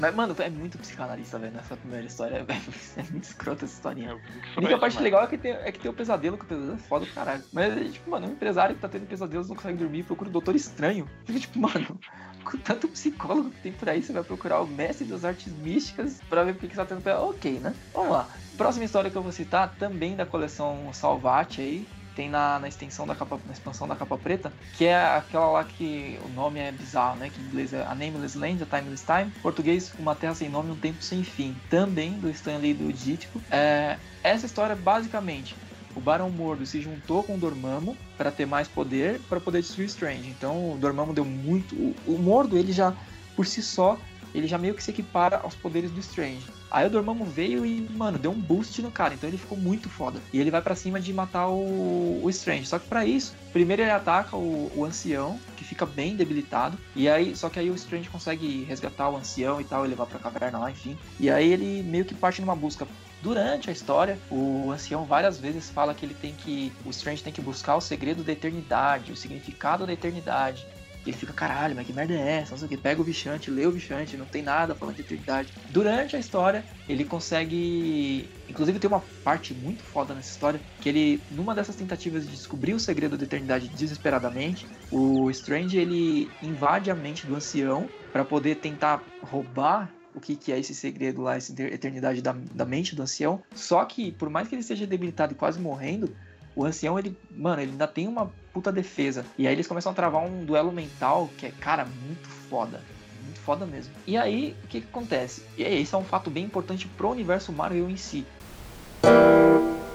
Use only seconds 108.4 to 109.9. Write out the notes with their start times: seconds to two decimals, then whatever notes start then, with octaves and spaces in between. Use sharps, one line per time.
109.03 E3 G3 A#3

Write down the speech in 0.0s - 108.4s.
Mas, mano, é muito psicanalista, velho, nessa primeira história, velho. É muito escrota essa historinha. É, a única parte legal é que, tem, é que tem o pesadelo, que o pesadelo é foda caralho. Mas, tipo, mano, um empresário que tá tendo pesadelos não consegue dormir procura o doutor estranho. Fica, tipo, mano, com tanto psicólogo que tem por aí, você vai procurar o mestre das artes místicas pra ver porque que tá tendo pesadelo. Ok, né? Vamos lá. Próxima história que eu vou citar, também da coleção Salvate aí, tem na, na extensão da capa, na expansão da capa preta, que é aquela lá que o nome é bizarro, né? Que em inglês é A Nameless Land, A Timeless Time. Português, Uma Terra Sem Nome, Um Tempo Sem Fim. Também do Stanley do Dítico. É, essa história, basicamente, o Barão Mordo se juntou com o Dormammu para ter mais poder para poder destruir Strange. Então o Dormammu deu muito. O, o Mordo ele já por si só ele já meio que se equipara aos poderes do Strange. Aí o Dormammu veio e, mano, deu um boost no cara, então ele ficou muito foda. E ele vai para cima de matar o, o Strange. Só que para isso, primeiro ele ataca o, o ancião, que fica bem debilitado. E aí, só que aí o Strange consegue resgatar o ancião e tal, e levar pra caverna lá, enfim. E aí ele meio que parte numa busca Durante a história, o ancião várias vezes fala que ele tem que. O Strange tem que buscar o segredo da eternidade, o significado da eternidade. Ele fica, caralho, mas que merda é essa? Não sei o que. Pega o Vichante, lê o Vichante, não tem nada falando de eternidade. Durante a história, ele consegue. Inclusive, tem uma parte muito foda nessa história. Que ele, numa dessas tentativas de descobrir o segredo da eternidade desesperadamente, o Strange ele invade a mente do ancião para poder tentar roubar o que, que é esse segredo lá, essa eternidade da, da mente do ancião. Só que, por mais que ele esteja debilitado e quase morrendo, o ancião, ele, mano, ele ainda tem uma puta defesa. E aí eles começam a travar um duelo mental que é, cara, muito foda. Muito foda mesmo. E aí, o que, que acontece? E aí, esse é um fato bem importante pro universo Marvel em si.